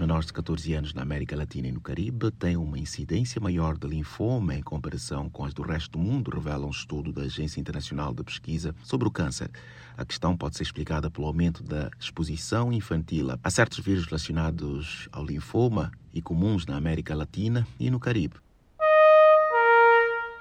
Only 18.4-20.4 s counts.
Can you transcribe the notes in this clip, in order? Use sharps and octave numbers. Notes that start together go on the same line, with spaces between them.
D#5
A#4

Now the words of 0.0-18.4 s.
menores de 14 anos na América Latina e no Caribe têm uma incidência maior de linfoma em comparação com as do resto do mundo, revela um estudo da Agência Internacional de Pesquisa sobre o Câncer. A questão pode ser explicada pelo aumento da exposição infantil a certos vírus relacionados ao linfoma e comuns na América Latina e no Caribe,